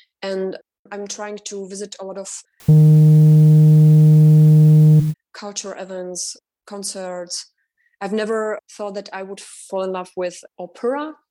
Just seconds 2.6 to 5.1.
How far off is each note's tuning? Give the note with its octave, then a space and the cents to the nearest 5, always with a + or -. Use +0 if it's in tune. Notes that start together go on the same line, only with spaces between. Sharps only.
D#3 -20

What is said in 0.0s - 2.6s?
and I'm trying to visit a lot of